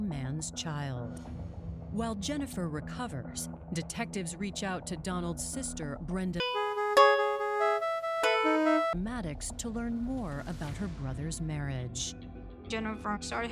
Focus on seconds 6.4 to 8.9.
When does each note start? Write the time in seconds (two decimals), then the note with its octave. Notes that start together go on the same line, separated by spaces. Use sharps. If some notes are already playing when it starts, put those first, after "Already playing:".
Already playing: B4
6.55 G#4
6.76 G#4
6.97 G#4 C#5
7.18 G#4
7.39 G#4
7.60 E5
7.81 E5
8.02 E5
8.23 A4 B4
8.45 D#4
8.66 E5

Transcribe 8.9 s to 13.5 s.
Maddox, to learn more about her brother's marriage. Jennifer started